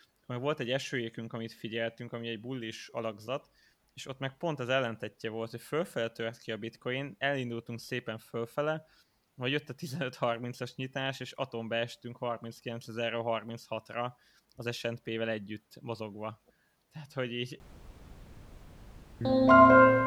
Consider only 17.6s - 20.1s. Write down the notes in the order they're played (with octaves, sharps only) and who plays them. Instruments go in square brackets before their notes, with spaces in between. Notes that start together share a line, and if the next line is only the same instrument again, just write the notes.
[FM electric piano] A#2 C4
[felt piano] E5 C6 F6
C5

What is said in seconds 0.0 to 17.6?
meg volt egy esőjékünk, amit figyeltünk, ami egy bullis alakzat, és ott meg pont az ellentetje volt, hogy fölfele tört ki a bitcoin, elindultunk szépen fölfele, majd jött a 15-30-as nyitás, és atomba estünk 39 36-ra az S&P-vel együtt mozogva. Tehát, hogy így